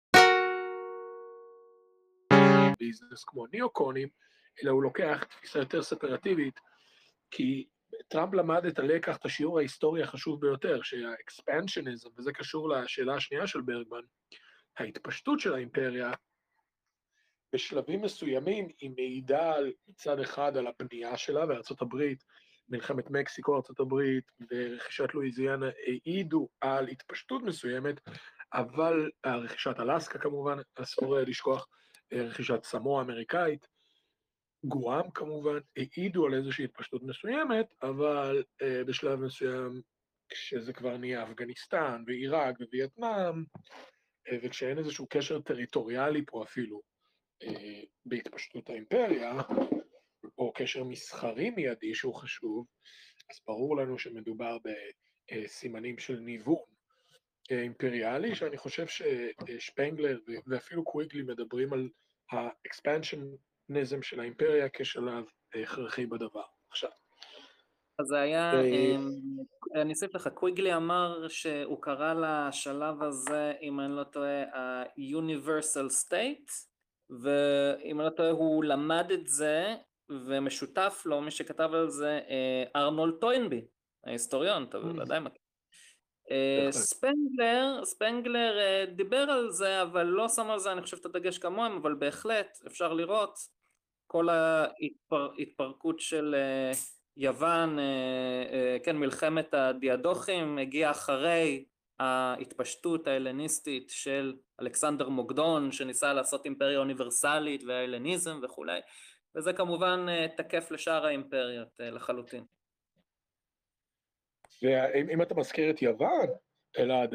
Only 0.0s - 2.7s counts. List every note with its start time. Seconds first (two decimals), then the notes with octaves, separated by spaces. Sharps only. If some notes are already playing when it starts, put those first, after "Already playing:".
0.14 F#4 A#4 F#5
2.31 C#3 G3 C#4